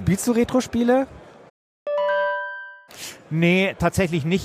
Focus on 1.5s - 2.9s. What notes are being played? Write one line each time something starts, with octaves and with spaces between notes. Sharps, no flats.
D5
B5
G6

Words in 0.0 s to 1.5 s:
Spielst du Retro-Spiele?